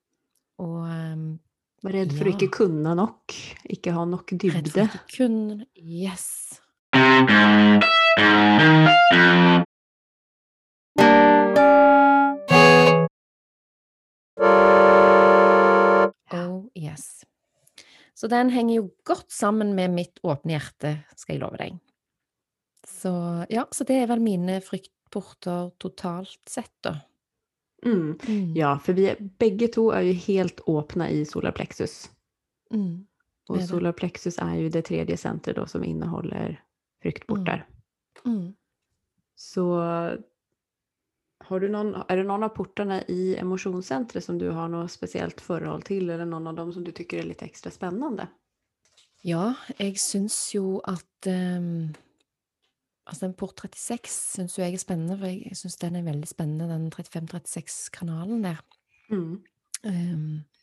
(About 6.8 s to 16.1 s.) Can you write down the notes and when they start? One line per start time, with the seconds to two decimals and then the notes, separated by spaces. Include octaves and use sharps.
6.95 C3
7.30 G#2
7.83 E5
8.18 G#2
8.59 D#3
8.86 F5
9.12 F2
10.98 G3 A#3 D4
11.56 C#4 D5
12.50 E3 B3 G#4 C#5
14.40 G3 F4 A4 A#4 C#5 D5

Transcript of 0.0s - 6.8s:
Og um, Var redd for å Ja. ikke kunne nok, ikke ha nok redd for dybde. ikke kun Yes.